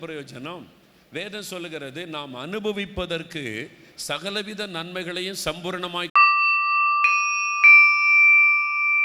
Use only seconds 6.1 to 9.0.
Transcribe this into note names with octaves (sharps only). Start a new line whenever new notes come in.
D6
D#7
D7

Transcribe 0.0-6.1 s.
பிரயோஜனம்? வேதம் சொல்லுகிறது நாம் அனுபவிப்பதற்கு சகலவித நன்மைகளையும் சம்பூர்ணமாய்